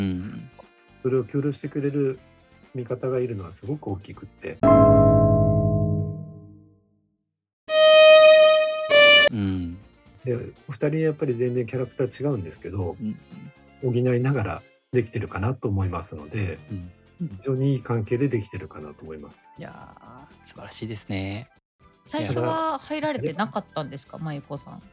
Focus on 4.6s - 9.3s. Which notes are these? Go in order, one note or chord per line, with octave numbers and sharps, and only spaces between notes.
A1 G2 D#3 G#3 A#3 C#4 E5 C6
D#5
D5